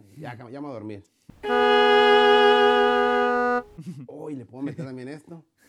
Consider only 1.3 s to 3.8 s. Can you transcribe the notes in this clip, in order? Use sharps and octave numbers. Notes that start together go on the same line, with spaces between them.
B3 G#4